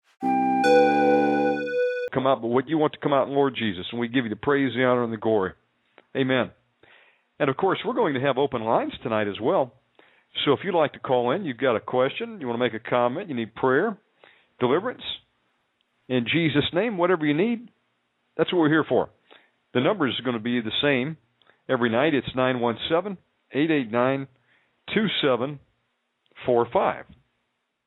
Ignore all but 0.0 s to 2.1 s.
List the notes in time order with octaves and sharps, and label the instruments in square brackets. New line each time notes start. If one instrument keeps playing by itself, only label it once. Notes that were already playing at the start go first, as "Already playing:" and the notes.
[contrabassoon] C2 [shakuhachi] G5
[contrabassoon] D2 [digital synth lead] B4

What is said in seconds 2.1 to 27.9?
come out, but what you want to come out in Lord Jesus. And we give you the praise, the honor, and the glory. Amen. And of course, we're going to have open lines tonight as well. So if you'd like to call in, you've got a question, you want to make a comment, you need prayer, deliverance, in Jesus' name, whatever you need, that's what we're here for. The number is going to be the same every night. It's 917 889 2745.